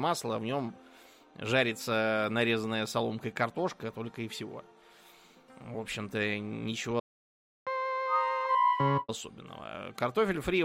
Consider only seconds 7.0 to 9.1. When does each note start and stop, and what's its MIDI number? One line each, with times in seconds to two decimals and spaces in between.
7.67 8.55 72
8.09 8.45 82
8.09 8.45 87
8.46 8.98 83
8.46 8.98 84
8.80 8.97 49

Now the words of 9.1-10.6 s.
особенного. Картофель фри